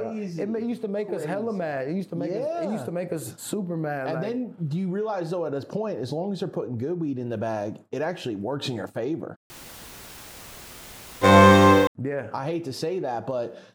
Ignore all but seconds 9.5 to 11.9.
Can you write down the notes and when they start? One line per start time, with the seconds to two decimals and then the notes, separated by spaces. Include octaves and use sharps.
11.23 G2 C5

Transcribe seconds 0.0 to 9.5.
Crazy. It used to make us hella mad. It used to make us. It used to make us super mad. And like- then do you realize though at this point, as long as they're putting good weed in the bag, it actually works in your favor.